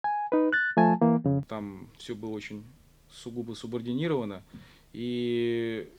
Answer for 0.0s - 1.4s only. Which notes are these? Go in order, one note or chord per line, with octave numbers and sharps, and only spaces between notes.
G#5
D#4 B4
F#6 A6
F3 A3 G#5 A5
E3 A#3
F2 C#3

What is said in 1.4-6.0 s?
там все было очень сугубо субординировано и